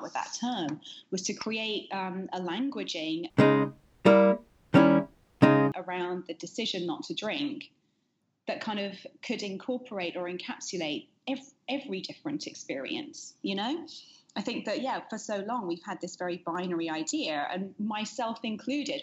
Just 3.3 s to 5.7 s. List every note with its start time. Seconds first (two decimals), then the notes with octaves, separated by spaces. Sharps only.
3.38 C#3 G#3 D#4
4.06 G3 A#3 E4
4.74 D#3 G3 C#4 E4
5.42 C#3 G#3 D#4